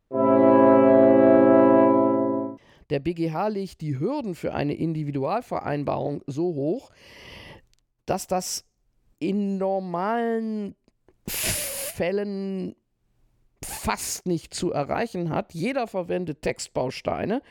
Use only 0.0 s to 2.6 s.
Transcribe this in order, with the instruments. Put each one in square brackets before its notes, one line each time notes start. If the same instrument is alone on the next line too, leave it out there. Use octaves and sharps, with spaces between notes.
[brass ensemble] A2 C3 C#4 E4